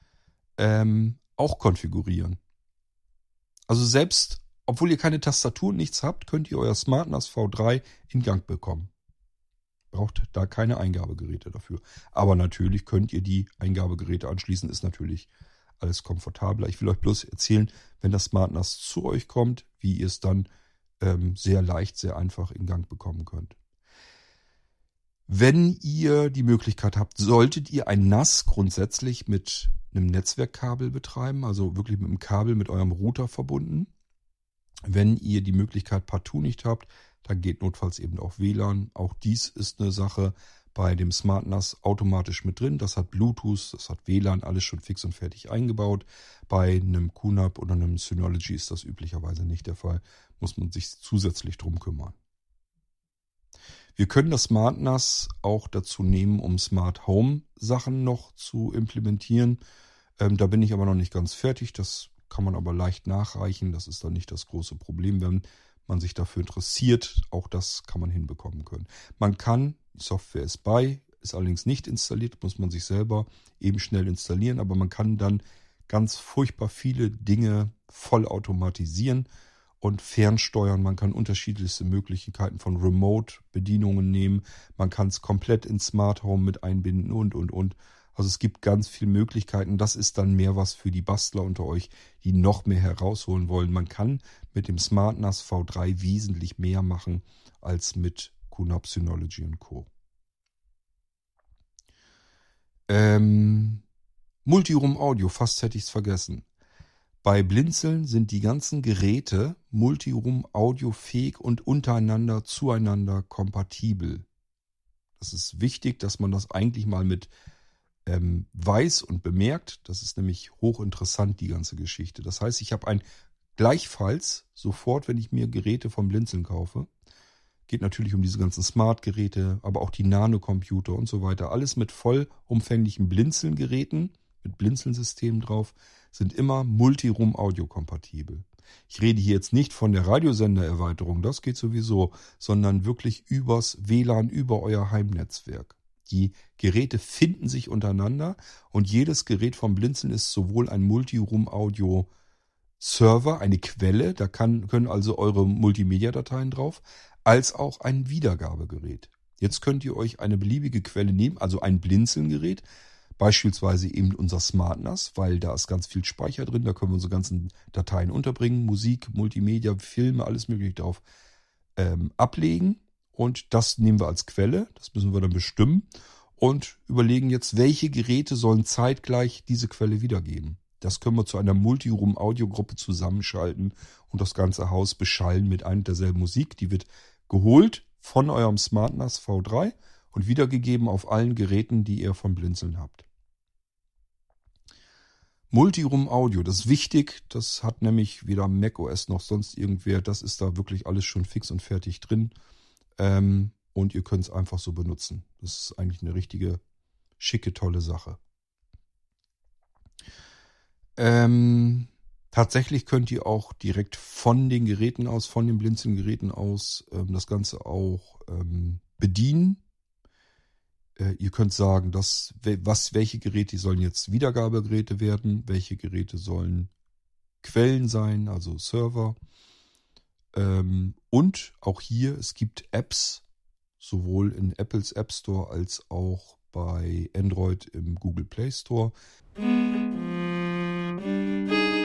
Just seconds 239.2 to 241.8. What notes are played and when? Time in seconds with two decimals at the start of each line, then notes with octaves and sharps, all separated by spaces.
239.39 G#3 B3
239.96 F3
241.01 G3 D4
241.47 D#4 G#4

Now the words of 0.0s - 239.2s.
ähm, auch konfigurieren. Also selbst, obwohl ihr keine Tastatur und nichts habt, könnt ihr euer Smart NAS V3 in Gang bekommen. Braucht da keine Eingabegeräte dafür. Aber natürlich könnt ihr die Eingabegeräte anschließen, ist natürlich alles komfortabler. Ich will euch bloß erzählen, wenn das Smart NAS zu euch kommt, wie ihr es dann ähm, sehr leicht, sehr einfach in Gang bekommen könnt. Wenn ihr die Möglichkeit habt, solltet ihr ein NAS grundsätzlich mit einem Netzwerkkabel betreiben, also wirklich mit einem Kabel mit eurem Router verbunden. Wenn ihr die Möglichkeit partout nicht habt, dann geht notfalls eben auch WLAN. Auch dies ist eine Sache bei dem Smart NAS automatisch mit drin. Das hat Bluetooth, das hat WLAN, alles schon fix und fertig eingebaut. Bei einem QNAP oder einem Synology ist das üblicherweise nicht der Fall. Muss man sich zusätzlich drum kümmern. Wir können das Smart NAS auch dazu nehmen, um Smart Home Sachen noch zu implementieren. Ähm, da bin ich aber noch nicht ganz fertig. Das kann man aber leicht nachreichen. Das ist dann nicht das große Problem, wenn man sich dafür interessiert. Auch das kann man hinbekommen können. Man kann, die Software ist bei, ist allerdings nicht installiert, muss man sich selber eben schnell installieren, aber man kann dann ganz furchtbar viele Dinge vollautomatisieren und fernsteuern. Man kann unterschiedlichste Möglichkeiten von Remote-Bedienungen nehmen. Man kann es komplett in Smart Home mit einbinden und, und, und. Also es gibt ganz viele Möglichkeiten. Das ist dann mehr was für die Bastler unter euch, die noch mehr herausholen wollen. Man kann mit dem Smart NAS V3 wesentlich mehr machen als mit QNAP Synology und Co. Ähm, Multiroom Audio, fast hätte ich es vergessen. Bei Blinzeln sind die ganzen Geräte Multiroom audiofähig und untereinander zueinander kompatibel. Das ist wichtig, dass man das eigentlich mal mit ähm, weiß und bemerkt. Das ist nämlich hochinteressant, die ganze Geschichte. Das heißt, ich habe ein gleichfalls sofort, wenn ich mir Geräte vom Blinzeln kaufe, geht natürlich um diese ganzen Smart-Geräte, aber auch die Nanocomputer und so weiter. Alles mit vollumfänglichen Blinzeln-Geräten, mit Blinzeln-Systemen drauf sind immer Multiroom-Audio-kompatibel. Ich rede hier jetzt nicht von der Radiosendererweiterung, das geht sowieso, sondern wirklich übers WLAN, über euer Heimnetzwerk. Die Geräte finden sich untereinander und jedes Gerät vom Blinzeln ist sowohl ein Multiroom-Audio Server, eine Quelle, da kann, können also eure Multimedia-Dateien drauf, als auch ein Wiedergabegerät. Jetzt könnt ihr euch eine beliebige Quelle nehmen, also ein Blinzeln-Gerät, Beispielsweise eben unser Smart NAS, weil da ist ganz viel Speicher drin, da können wir unsere ganzen Dateien unterbringen, Musik, Multimedia, Filme, alles mögliche drauf ähm, ablegen. Und das nehmen wir als Quelle, das müssen wir dann bestimmen und überlegen jetzt, welche Geräte sollen zeitgleich diese Quelle wiedergeben. Das können wir zu einer Multiroom-Audiogruppe zusammenschalten und das ganze Haus beschallen mit einer derselben Musik. Die wird geholt von eurem Smart NAS V3 und wiedergegeben auf allen Geräten, die ihr von Blinzeln habt. Multiroom Audio, das ist wichtig. Das hat nämlich weder macOS noch sonst irgendwer. Das ist da wirklich alles schon fix und fertig drin. Ähm, und ihr könnt es einfach so benutzen. Das ist eigentlich eine richtige, schicke, tolle Sache. Ähm, tatsächlich könnt ihr auch direkt von den Geräten aus, von den Blinzeln-Geräten aus, ähm, das Ganze auch ähm, bedienen. Äh, ihr könnt sagen, dass, was, welche Geräte sollen jetzt Wiedergabegeräte werden, welche Geräte sollen Quellen sein, also Server. Ähm, und auch hier, es gibt Apps, sowohl in Apples App Store als auch bei Android im Google Play Store